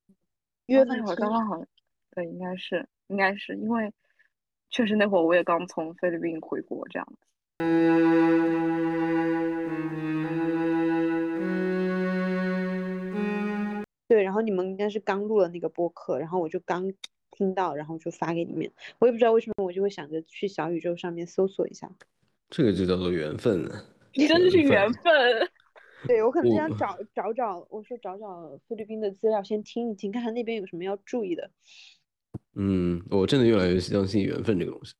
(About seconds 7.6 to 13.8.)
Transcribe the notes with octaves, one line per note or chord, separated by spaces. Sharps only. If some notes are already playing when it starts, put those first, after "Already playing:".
Already playing: E3
E3
D#3
D#3
E3
F#3
G#3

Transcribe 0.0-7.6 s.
一月份那会儿刚刚好，对，应该是，应该是因为确实那会儿我也刚从菲律宾回国，这样子。